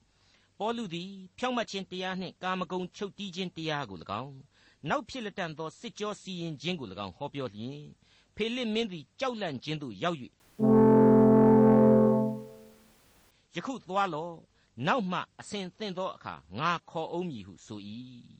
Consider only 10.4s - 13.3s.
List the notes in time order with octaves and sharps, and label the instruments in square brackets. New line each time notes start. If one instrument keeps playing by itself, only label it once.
[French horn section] C3 A3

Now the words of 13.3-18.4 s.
ယခုသွားလော့နောက်မှအစဉ်သင့်သောအခါငါခေါ်အောင်မည်ဟုဆို၏